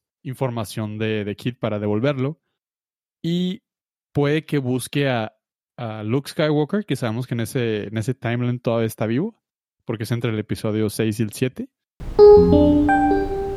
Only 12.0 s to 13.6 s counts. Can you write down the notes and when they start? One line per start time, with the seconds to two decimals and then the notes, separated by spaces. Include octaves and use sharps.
12.19 G#4
12.37 F2
12.52 D4
12.89 G5
13.11 G4